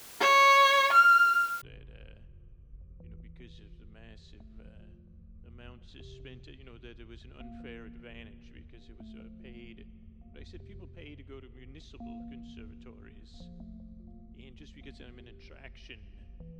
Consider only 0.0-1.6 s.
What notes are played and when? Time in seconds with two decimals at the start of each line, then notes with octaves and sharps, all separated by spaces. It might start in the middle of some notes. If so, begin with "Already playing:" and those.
0.20 C#5
0.93 F6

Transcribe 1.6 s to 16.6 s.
that, uh, you know, because of the massive uh, amounts spent, you know, that it was an unfair advantage because it was uh, paid but I said people pay to go to municipal conservatories. And just because I'm an attraction,